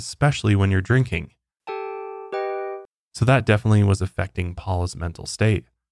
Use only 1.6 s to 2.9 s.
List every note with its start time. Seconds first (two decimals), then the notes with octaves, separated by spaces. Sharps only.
1.67 G4 A4 G5 A5
2.32 G4 B4 D#5 G5